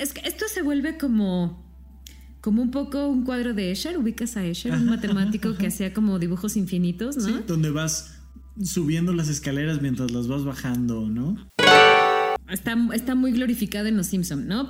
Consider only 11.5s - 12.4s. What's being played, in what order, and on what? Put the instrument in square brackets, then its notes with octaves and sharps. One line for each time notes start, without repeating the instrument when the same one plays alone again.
[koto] B4
C#5
F#5
A4
G4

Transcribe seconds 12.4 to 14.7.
Está, está muy glorificado en Los Simpson, ¿no?